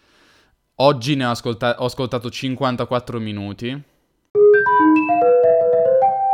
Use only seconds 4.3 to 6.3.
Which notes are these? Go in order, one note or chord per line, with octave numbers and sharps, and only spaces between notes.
G#4
G6
B5
D#4
E7
F5
B4
E5
B4
E5
C5
G5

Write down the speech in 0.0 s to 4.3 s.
Oggi ne ho, ascolta- ho ascoltato 54 minuti,